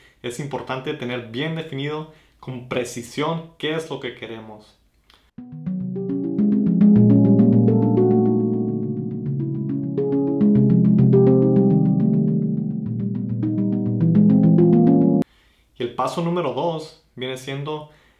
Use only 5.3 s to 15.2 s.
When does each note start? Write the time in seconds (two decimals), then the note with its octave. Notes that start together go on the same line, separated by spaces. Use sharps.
5.38 B3
5.52 D#3
5.67 F#3
5.80 C3
5.96 G4
6.09 C#4
6.24 E4
6.38 G#3
6.52 C4
6.66 F3
6.81 G#3
6.96 A#2
7.10 C#4
7.25 G3
7.39 A#3
7.53 A#2
7.68 A4
7.82 D4
7.97 F#4
8.11 A3
8.26 D#4
8.40 G3
8.53 C4
8.68 D3
8.83 C#3
8.97 F3
9.11 A#3
9.26 C#3
9.40 E4
9.55 G#3
9.69 C#4
9.83 F3
9.98 G#4
10.12 C#4
10.27 E4
10.41 G#3
10.55 C3
10.70 F3
10.85 G#3
10.99 C3
11.13 G4
11.27 C4
11.42 D#4
11.56 G3
11.70 D#3
11.85 F#3
12.00 A3
12.14 D#3
12.28 D#3
12.42 F#3
12.57 B3
12.71 D#3
12.86 A#2
13.00 G3
13.15 B3
13.29 A#2
13.43 D#4
13.58 G3
13.72 B3
13.86 A#2
14.01 E3
14.15 G#3
14.30 C4
14.43 E3
14.58 F4
14.73 A#3
14.87 C#4
15.01 G3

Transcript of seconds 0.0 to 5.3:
es importante tener bien definido con precisión qué es lo que queremos.